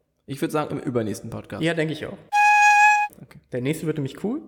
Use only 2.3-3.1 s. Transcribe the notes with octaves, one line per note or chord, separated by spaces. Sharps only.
G#5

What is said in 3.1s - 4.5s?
Okay. Der nächste wird nämlich cool.